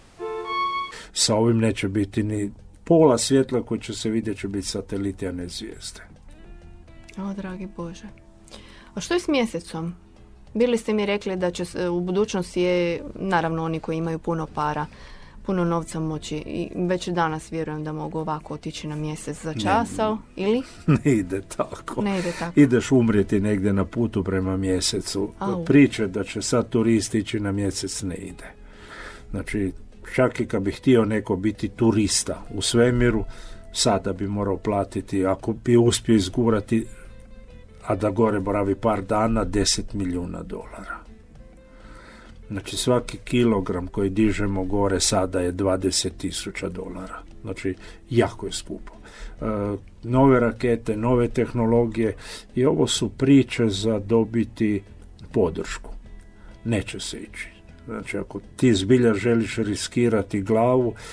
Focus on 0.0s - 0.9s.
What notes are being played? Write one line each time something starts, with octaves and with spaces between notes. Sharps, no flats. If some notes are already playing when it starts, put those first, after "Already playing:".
F4 A4
C#6